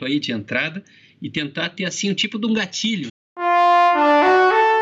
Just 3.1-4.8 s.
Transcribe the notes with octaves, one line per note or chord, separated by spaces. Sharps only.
F4
D4
F#4
A4